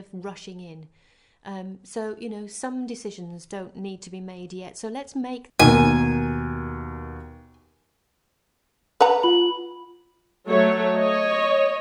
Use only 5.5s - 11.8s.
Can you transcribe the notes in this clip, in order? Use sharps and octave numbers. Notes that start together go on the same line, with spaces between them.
D#2 B2 A#3 G#5
B4 F#5 A#5
F4 B5 F#7
F#3 A3 C#5
C#5 D#5